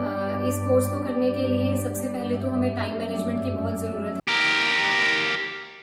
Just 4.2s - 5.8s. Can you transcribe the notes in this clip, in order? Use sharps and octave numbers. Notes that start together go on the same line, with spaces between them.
G4 A#4